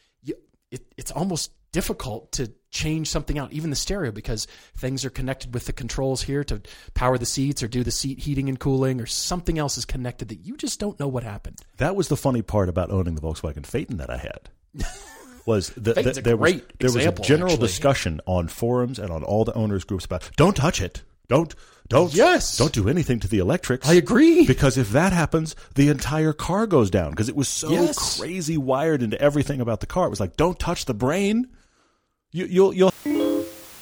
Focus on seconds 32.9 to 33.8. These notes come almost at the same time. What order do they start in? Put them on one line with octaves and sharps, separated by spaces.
D4 E4 G#4 C5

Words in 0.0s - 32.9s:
You, it, it's almost difficult to change something out, even the stereo, because things are connected with the controls here to power the seats or do the seat heating and cooling, or something else is connected that you just don't know what happened. that was the funny part about owning the Volkswagen Phaeton that I had. Was that a there was there was a general actually. discussion on forums and on all the owners groups about don't touch it, don't don't Yes. don't do anything to the electrics. I agree. because if that happens, the entire car goes down because it was so Yes. crazy wired into everything about the car. It was like don't touch the brain. You, you'll you'll